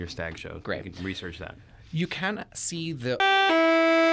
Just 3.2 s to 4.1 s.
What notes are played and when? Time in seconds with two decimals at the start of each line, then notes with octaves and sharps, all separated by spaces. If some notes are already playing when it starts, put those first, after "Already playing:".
Already playing: G4
3.50 E4